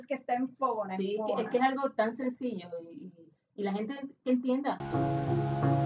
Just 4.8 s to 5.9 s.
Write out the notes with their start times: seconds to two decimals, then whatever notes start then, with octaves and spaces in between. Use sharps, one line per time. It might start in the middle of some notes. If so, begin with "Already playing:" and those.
Already playing: C#2
4.92 C#3 E3
5.27 C#2
5.62 C#3 E3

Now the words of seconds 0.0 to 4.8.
es que está en fogona. en Sí, que- es fogona. que es algo tan sencillo y, y- y la gente que entienda,